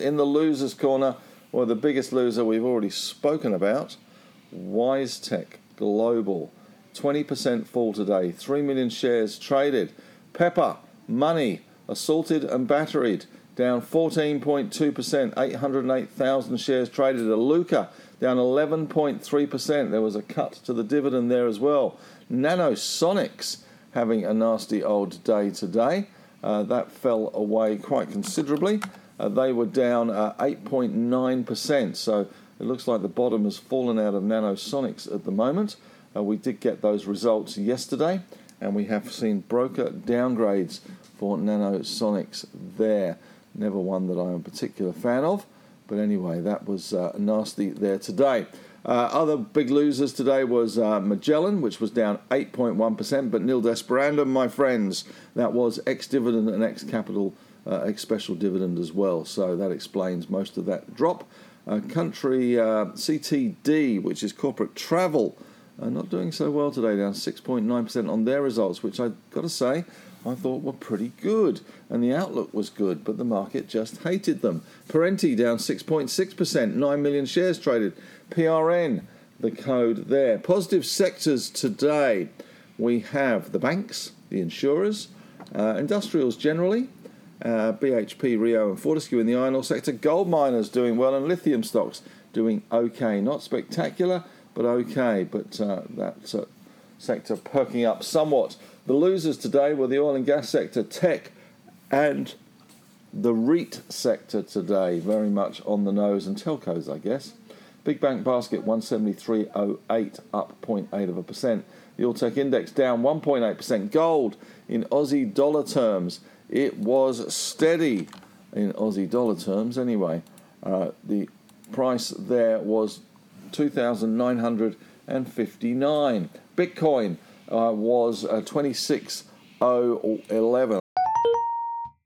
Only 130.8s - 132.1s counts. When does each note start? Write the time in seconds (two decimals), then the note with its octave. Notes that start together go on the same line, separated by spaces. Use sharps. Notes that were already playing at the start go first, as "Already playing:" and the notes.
130.97 F#5
131.06 A5
131.15 A#5
131.25 A#4
131.34 A#5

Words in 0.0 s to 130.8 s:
In the losers' corner, well, the biggest loser we've already spoken about, WiseTech Global. 20% fall today, 3 million shares traded. Pepper, Money, assaulted and battered, down 14.2%, 808,000 shares traded. Iluka, down 11.3%. There was a cut to the dividend there as well. Nanosonics, having a nasty old day today. Uh, that fell away quite considerably. Uh, they were down 8.9%. Uh, so it looks like the bottom has fallen out of Nanosonics at the moment. Uh, we did get those results yesterday, and we have seen broker downgrades for Nanosonics there. Never one that I'm a particular fan of, but anyway, that was uh, nasty there today. Uh, other big losers today was uh, Magellan, which was down 8.1%, but nil desperandum, my friends. That was ex dividend and ex capital uh, special dividend as well. So that explains most of that drop. Uh, country uh, CTD, which is corporate travel, uh, not doing so well today, down 6.9% on their results, which I've got to say I thought were pretty good. And the outlook was good, but the market just hated them. Perenti down 6.6%, 9 million shares traded. PRN, the code there. Positive sectors today. We have the banks, the insurers, uh, industrials generally, uh, BHP, Rio, and Fortescue in the iron ore sector. Gold miners doing well, and lithium stocks doing okay. Not spectacular, but okay. But uh, that uh, sector perking up somewhat. The losers today were the oil and gas sector, tech, and the REIT sector today. Very much on the nose, and telcos, I guess. Big Bank Basket 173.08, up 0.8 of a percent. The All Tech Index down 1.8%. Gold in Aussie dollar terms, it was steady in Aussie dollar terms anyway. Uh, the price there was 2,959. Bitcoin uh, was uh, 26,011.